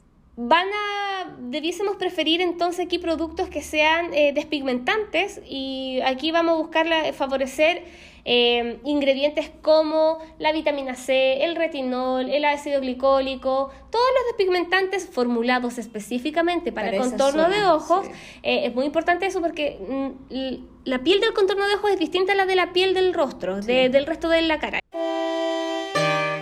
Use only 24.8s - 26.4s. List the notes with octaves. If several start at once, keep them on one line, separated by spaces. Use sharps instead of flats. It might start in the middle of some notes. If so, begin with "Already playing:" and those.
E4 G4
D#3 D5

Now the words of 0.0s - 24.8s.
van a debiésemos preferir entonces aquí productos que sean eh, despigmentantes y aquí vamos a buscar favorecer eh, ingredientes como la vitamina C, el retinol, el ácido glicólico, todos los despigmentantes formulados específicamente para, el contorno de ojos. Eh, es muy importante eso porque mm, la piel del contorno de ojos es distinta a la de la piel del rostro, del resto de la cara.